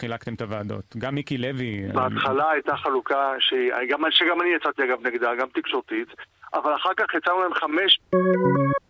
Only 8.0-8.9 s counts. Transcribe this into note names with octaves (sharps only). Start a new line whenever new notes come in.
F#3 C#5
B4
C#3
C#5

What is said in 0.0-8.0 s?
חילקתם את הוועדות. גם מיקי לוי... אה, בהתחלה הייתה חלוקה שגם אני יצאתי אגב נגדה, גם תקשורתית, אבל אחר כך יצאנו להם חמש